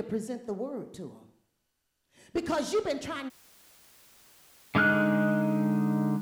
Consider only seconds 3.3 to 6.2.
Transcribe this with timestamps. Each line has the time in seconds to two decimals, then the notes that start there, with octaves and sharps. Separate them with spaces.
4.75 D3 G#3 D#4 F6 F#6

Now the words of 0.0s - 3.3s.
to present the word to him. Because you've been trying